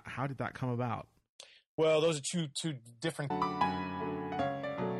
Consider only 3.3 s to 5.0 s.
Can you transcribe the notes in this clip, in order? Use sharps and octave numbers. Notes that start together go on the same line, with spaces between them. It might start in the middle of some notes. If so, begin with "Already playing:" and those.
Already playing: F#2 D3 F#3 A3 F#5 A5 B5
B5 D6
F#2 G#5 B5
D3 F#3 A3
F#5
C#2 C#5 F5
D5
B2 F#3 A3